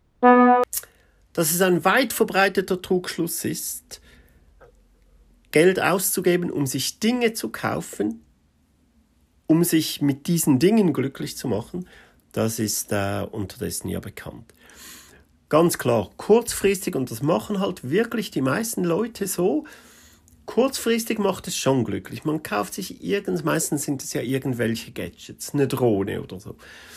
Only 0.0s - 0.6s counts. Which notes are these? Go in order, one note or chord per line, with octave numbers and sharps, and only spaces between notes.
B3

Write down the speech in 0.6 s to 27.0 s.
dass es ein weit verbreiteter Trugschluss ist, Geld auszugeben, um sich Dinge zu kaufen, um sich mit diesen Dingen glücklich zu machen, das ist äh, unterdessen ja bekannt. Ganz klar, kurzfristig, und das machen halt wirklich die meisten Leute so, kurzfristig macht es schon glücklich. Man kauft sich irgend, meistens sind es ja irgendwelche Gadgets, eine Drohne oder so.